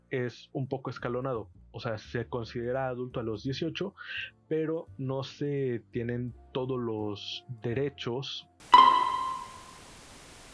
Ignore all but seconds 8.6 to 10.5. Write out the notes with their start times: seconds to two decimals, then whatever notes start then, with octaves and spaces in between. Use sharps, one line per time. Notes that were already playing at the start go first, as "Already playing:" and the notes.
8.74 B5 C6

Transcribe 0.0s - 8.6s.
es un poco escalonado. O sea, se considera adulto a los 18, pero no se tienen todos los derechos